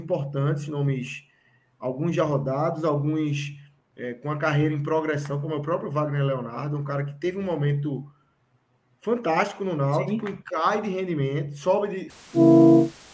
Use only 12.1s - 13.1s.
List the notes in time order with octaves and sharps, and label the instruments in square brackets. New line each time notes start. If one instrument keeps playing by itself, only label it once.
[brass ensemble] C#3 E3 A#3 E4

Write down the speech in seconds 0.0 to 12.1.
importantes, nomes alguns já rodados, alguns é, com a carreira em progressão, como é o próprio Wagner Leonardo, um cara que teve um momento fantástico no Náutico Sim. e cai de rendimento, sobe de,